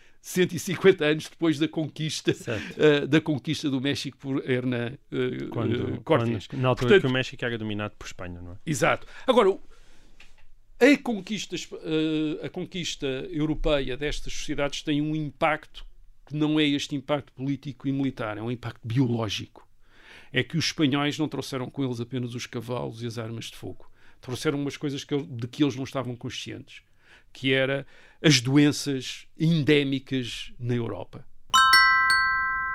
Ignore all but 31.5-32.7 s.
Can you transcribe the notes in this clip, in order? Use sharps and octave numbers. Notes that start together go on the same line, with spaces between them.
C6 E6 G6
G6 B6
G6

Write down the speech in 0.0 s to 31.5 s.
150 anos depois da conquista, uh, da conquista do México por Hernán uh, quando, Cortés. Quando, na altura portanto, que o México era dominado por Espanha, não é? Exato. Agora, a conquista, eh, a conquista europeia destas sociedades tem um impacto que não é este impacto político e militar, é um impacto biológico. É que os espanhóis não trouxeram com eles apenas os cavalos e as armas de fogo. Trouxeram umas coisas que, de que eles não estavam conscientes, que era as doenças endémicas na Europa.